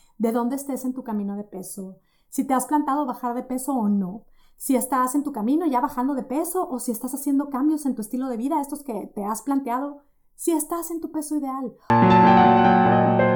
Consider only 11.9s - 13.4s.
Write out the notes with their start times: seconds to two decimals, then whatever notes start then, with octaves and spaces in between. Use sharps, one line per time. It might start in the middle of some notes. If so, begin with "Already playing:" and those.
Already playing: A#2 A5
12.02 F#3
12.10 A5
12.23 A#2 G5
12.37 F#5
12.44 F#3
12.57 F#5
12.64 F#3 G5
12.83 A#2 F#5
12.92 D#5
13.06 F#3
13.19 C5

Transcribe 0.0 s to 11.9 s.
de dónde estés en tu camino de peso, si te has plantado bajar de peso o no, si estás en tu camino ya bajando de peso o si estás haciendo cambios en tu estilo de vida, estos que te has planteado, si estás en tu peso ideal